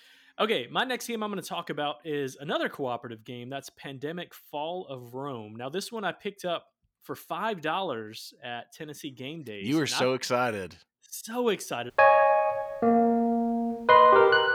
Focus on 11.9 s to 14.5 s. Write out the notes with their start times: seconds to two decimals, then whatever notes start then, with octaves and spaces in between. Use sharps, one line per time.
11.98 C#5 D#5 G#5
12.82 A#3
13.89 B4 D#5 C6
14.13 G4 A#4
14.32 F#6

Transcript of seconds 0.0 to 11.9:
Okay, my next game I'm going to talk about is another cooperative game. That's Pandemic Fall of Rome. Now, this one I picked up for five dollars at Tennessee Game Days. You were so I'm excited. so excited.